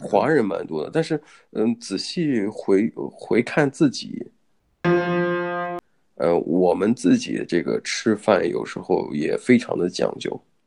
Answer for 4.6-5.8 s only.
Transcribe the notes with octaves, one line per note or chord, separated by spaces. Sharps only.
F3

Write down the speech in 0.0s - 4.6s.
华人蛮多的，但是嗯，仔细回回看自己，